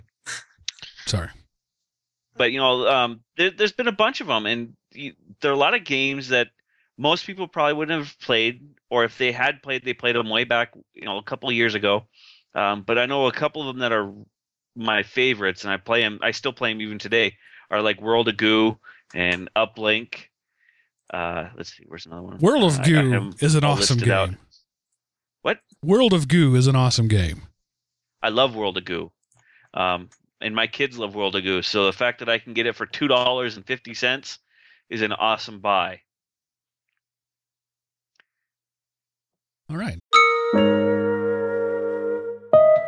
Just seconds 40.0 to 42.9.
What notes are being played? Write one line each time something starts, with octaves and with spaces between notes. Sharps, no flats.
A#4 D#6 E6 C#7
G#2 C#5 F7
D#5 E5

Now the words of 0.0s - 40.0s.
sorry but you know, um, there, there's been a bunch of them, and you, there are a lot of games that most people probably wouldn't have played, or if they had played, they played them way back, you know, a couple of years ago. Um, but I know a couple of them that are my favorites, and I play them. I still play them even today. Are like World of Goo and Uplink. Uh, let's see, where's another one? world Uh, of got goo is an awesome listed out. game What? world of goo is an awesome game I love World of Goo. Um, and my kids love World of Goo. So the fact that I can get it for two dollars and fifty cents is an awesome buy. All right.